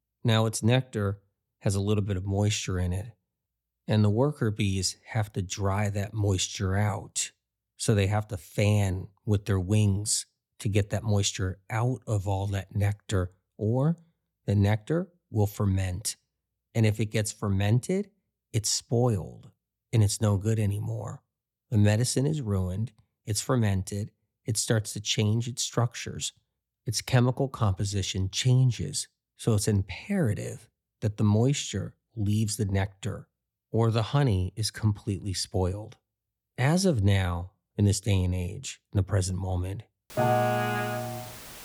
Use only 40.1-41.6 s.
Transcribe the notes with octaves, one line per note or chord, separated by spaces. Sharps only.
A#2 G#3 D#5 F#5 A5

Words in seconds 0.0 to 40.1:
Now, its nectar has a little bit of moisture in it, and the worker bees have to dry that moisture out. So they have to fan with their wings to get that moisture out of all that nectar, or the nectar will ferment. And if it gets fermented, it's spoiled and it's no good anymore. The medicine is ruined, it's fermented, it starts to change its structures. Its chemical composition changes. So it's imperative that the moisture leaves the nectar or the honey is completely spoiled. As of now, in this day and age, in the present moment,